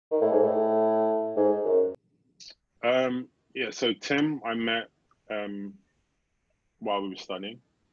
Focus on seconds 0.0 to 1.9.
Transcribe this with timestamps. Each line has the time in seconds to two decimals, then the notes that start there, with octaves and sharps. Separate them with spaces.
0.11 D#3
0.21 A2
0.32 G#2
0.42 A2
1.36 G#2
1.65 F#2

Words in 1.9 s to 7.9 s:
Um, yeah, so Tim, I met um, while we were studying.